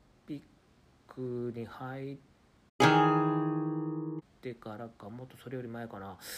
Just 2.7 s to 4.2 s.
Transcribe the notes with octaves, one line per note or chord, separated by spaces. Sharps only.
D#3 E3 G#4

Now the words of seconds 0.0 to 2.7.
ピックに入って